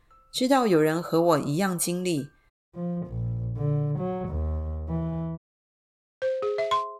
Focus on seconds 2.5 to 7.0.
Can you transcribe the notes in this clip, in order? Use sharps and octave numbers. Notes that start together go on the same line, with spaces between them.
F3
A#1
D3
F#3
D#2
E3
C5
G#4
E5
C6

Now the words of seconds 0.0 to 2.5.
知道有人和我一样经历，